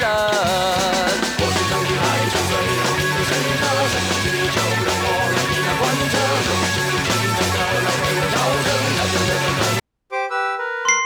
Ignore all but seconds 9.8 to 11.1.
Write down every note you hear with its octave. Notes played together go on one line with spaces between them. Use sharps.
G4 C5 D6
G4 B4 E6
A#4 B4
C6 C7